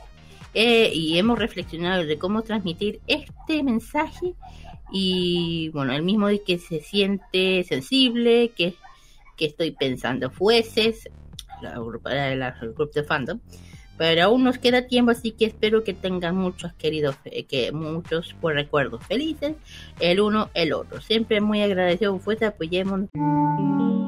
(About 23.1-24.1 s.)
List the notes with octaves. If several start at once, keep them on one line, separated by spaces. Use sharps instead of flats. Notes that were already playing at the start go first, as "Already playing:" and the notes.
D#3 D4
D#3
G3 C#4
A#3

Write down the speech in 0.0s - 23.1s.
Eh, y hemos reflexionado de cómo transmitir este mensaje y bueno, el mismo de que se siente sensible, que, que estoy pensando fueses, la, la- el grupo de fandom, pero aún nos queda tiempo, así que espero que tengan muchos queridos, eh, que muchos por recuerdos felices, el uno, el otro. Siempre muy agradecido, fuese, apoyémonos